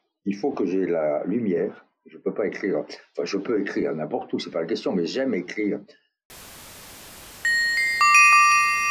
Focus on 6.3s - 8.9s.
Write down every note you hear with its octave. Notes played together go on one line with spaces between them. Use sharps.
A#6
C7
D6
D#7
D6
D#7